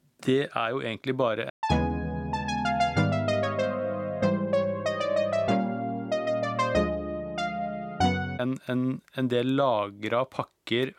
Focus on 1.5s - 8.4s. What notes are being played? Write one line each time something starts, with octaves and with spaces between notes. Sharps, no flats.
A5
D#2 C#3 E3 G#3 B3 G#5
A5
G#5
F5
F5
G#2 D#3 G3 B3 F5
E5
D#5
C#5
C5
G#2 E3 G3 C5
C#5
D#5
D5
D#5
E5
A#2 G3 A#3 C#4 F5
D#5
D#5
D5
C5
D2 D3 F3 G#3 D#5
F5
F#2 C#3 F#3 B3 F#5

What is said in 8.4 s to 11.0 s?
en, en, en del lagra pakker,